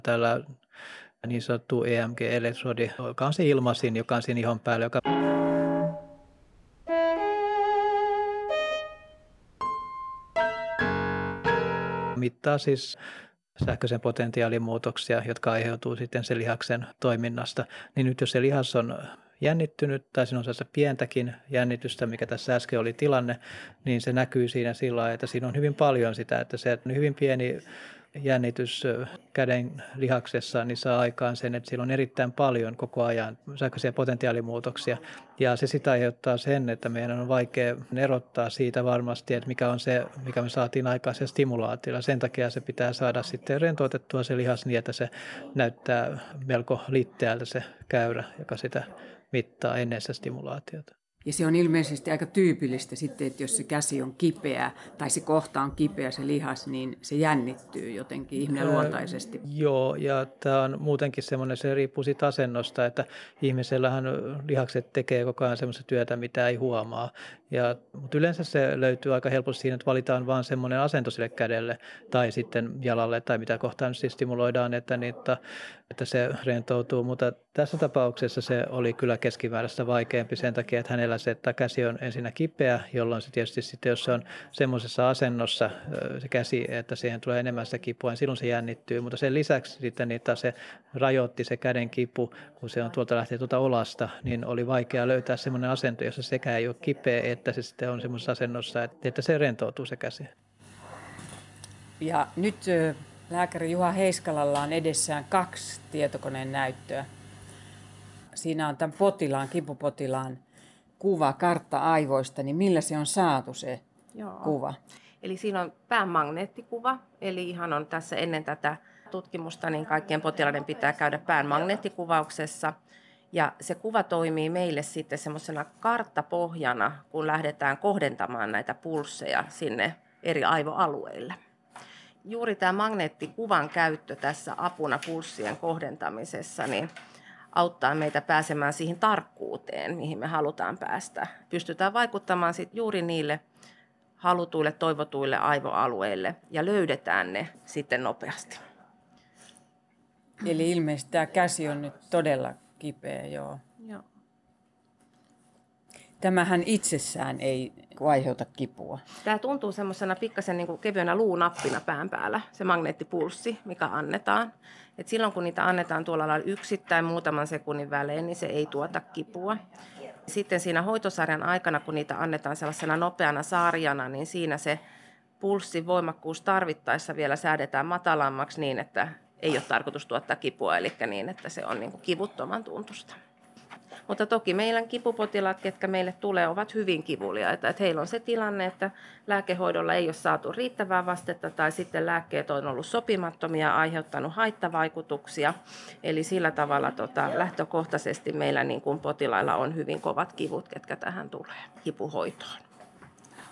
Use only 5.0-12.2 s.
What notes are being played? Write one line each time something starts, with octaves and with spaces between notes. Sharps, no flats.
E3 C#4 G#4
D5
E4
G#4
D#5
C6
E5 A#5 G6
F#1 G#6
F1 A#4 G#6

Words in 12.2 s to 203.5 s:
mittaa siis sähköisen potentiaalin muutoksia, jotka aiheutuu sitten sen lihaksen toiminnasta. Niin nyt jos se lihas on jännittynyt tai siinä on sellaista pientäkin jännitystä, mikä tässä äsken oli tilanne, niin se näkyy siinä sillä että siinä on hyvin paljon sitä, että se on hyvin pieni jännitys käden lihaksessa, niin saa aikaan sen, että sillä on erittäin paljon koko ajan sähköisiä potentiaalimuutoksia. Ja se sitä aiheuttaa sen, että meidän on vaikea erottaa siitä varmasti, että mikä on se, mikä me saatiin aikaan se stimulaatiolla. Sen takia se pitää saada sitten rentoutettua se lihas niin, että se näyttää melko litteältä se käyrä, joka sitä mittaa ennen sitä stimulaatiota. Ja se on ilmeisesti aika tyypillistä sitten, että jos se käsi on kipeä tai se kohta on kipeä se lihas, niin se jännittyy jotenkin ihminen luontaisesti. joo, ja tämä on muutenkin semmoinen, se riippuu siitä asennosta, että ihmisellähän lihakset tekee koko ajan semmoista työtä, mitä ei huomaa. Ja, mutta yleensä se löytyy aika helposti siinä, että valitaan vain semmoinen asento sille kädelle tai sitten jalalle tai mitä kohtaan siis stimuloidaan, että, niitä, että se rentoutuu. Mutta Tässä tapauksessa se oli kyllä keskimääräistä vaikeampi sen takia, että hänellä se että käsi on ensinnä kipeä, jolloin se tietysti sitten, jos se on semmoisessa asennossa se käsi, että siihen tulee enemmän sitä kipua, niin silloin se jännittyy. Mutta sen lisäksi sitten niin se rajoitti se käden kipu, kun se on tuolta lähtee tuolta olasta, niin oli vaikea löytää semmoinen asento, jossa sekä ei ole kipeä, että se sitten on semmoisessa asennossa, että se rentoutuu se käsi. Ja nyt lääkäri Juha Heiskalalla on edessään kaksi tietokoneen näyttöä. Siinä on tämän potilaan, kipupotilaan kuva, kartta aivoista, niin millä se on saatu se Joo. kuva? Eli siinä on päänmagneettikuva, eli ihan on tässä ennen tätä tutkimusta, niin kaikkien potilaiden pitää käydä pään magneettikuvauksessa. Ja se kuva toimii meille sitten semmoisena karttapohjana, kun lähdetään kohdentamaan näitä pulsseja sinne eri aivoalueille juuri tämä magneettikuvan käyttö tässä apuna pulssien kohdentamisessa niin auttaa meitä pääsemään siihen tarkkuuteen, mihin me halutaan päästä. Pystytään vaikuttamaan sit juuri niille halutuille, toivotuille aivoalueille ja löydetään ne sitten nopeasti. Eli ilmeisesti tämä käsi on nyt todella kipeä, joo. Joo. Tämähän itsessään ei aiheuta kipua. Tämä tuntuu semmoisena pikkasen niin kevyenä luunappina pään päällä, se magneettipulssi, mikä annetaan. Et silloin kun niitä annetaan tuolla lailla yksittäin muutaman sekunnin välein, niin se ei tuota kipua. Sitten siinä hoitosarjan aikana, kun niitä annetaan sellaisena nopeana sarjana, niin siinä se pulssin voimakkuus tarvittaessa vielä säädetään matalammaksi niin, että ei ole tarkoitus tuottaa kipua, eli niin, että se on niin kuin kivuttoman tuntusta. Mutta toki meidän kipupotilaat, ketkä meille tulee, ovat hyvin kivuliaita. Että heillä on se tilanne, että lääkehoidolla ei ole saatu riittävää vastetta tai sitten lääkkeet on ollut sopimattomia ja aiheuttanut haittavaikutuksia. Eli sillä tavalla tota, lähtökohtaisesti meillä niin kuin potilailla on hyvin kovat kivut, ketkä tähän tulee kipuhoitoon.